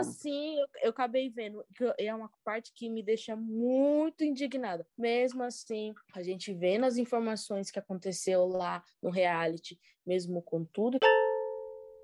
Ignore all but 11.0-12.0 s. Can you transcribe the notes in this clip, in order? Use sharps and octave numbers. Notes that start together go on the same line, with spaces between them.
A4 C5 A5 A#5 A6